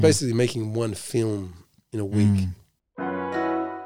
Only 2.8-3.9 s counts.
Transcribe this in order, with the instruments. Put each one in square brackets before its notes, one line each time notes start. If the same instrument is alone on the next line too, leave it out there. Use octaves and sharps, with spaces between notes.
[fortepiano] F#2 F4 F#5 [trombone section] C#4 B4
[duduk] E4 [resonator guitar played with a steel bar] F#4 D#5